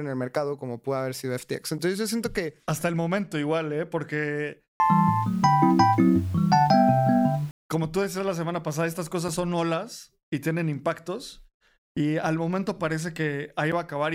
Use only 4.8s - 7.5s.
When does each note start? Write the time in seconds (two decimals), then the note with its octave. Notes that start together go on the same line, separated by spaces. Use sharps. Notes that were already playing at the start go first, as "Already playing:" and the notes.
Already playing: A5 C6
4.90 E3 G3
5.08 A2
5.26 F#3 A3
5.43 D3 G5 B5
5.62 F#3 C4 E4
5.79 A2 G5 B5
5.98 F#3 C4 E4
6.16 F#2
6.34 E3 G3
6.52 D3 F#5 A5
6.70 G3 B3 E5 G5
6.89 C3
7.06 G3 B3
7.25 D3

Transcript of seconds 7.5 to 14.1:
como tú decías la semana pasada, estas cosas son olas y tienen impactos. Y al momento parece que ahí va a acabar